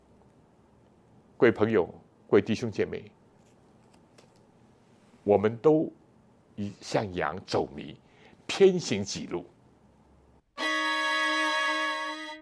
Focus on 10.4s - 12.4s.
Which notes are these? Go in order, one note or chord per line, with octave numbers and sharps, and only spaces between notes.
D#4 C#5 G#6 B6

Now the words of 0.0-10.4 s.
各位朋友、各位弟兄姐妹，我们都以像羊走迷，偏行己路，